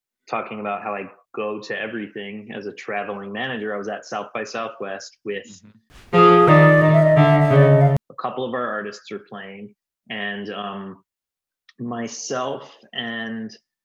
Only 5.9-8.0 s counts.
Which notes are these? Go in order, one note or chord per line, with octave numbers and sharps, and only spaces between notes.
F3 G#4
D#3 D5
D#3 D#5
E5
D#5
D3 E5
E5
C#3
D5
D#5
F5